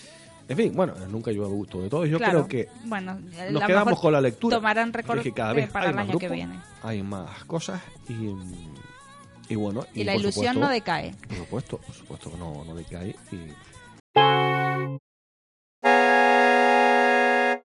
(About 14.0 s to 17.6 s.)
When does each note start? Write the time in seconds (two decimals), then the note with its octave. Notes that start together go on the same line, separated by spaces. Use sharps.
14.16 C#3 F#4 A4 C5 G#5 C6
15.85 B3 G#4 C#5 F5 G#5 A#5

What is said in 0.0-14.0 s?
En fin, bueno, nunca yo a gusto de todo. Yo Claro. creo que bueno, nos quedamos con la lectura. Tomarán de récord que cada eh, vez para hay el año que viene. hay más cosas y, y bueno. Y, la ilusión supuesto- no decae. Por supuesto, por supuesto que no, no decae y,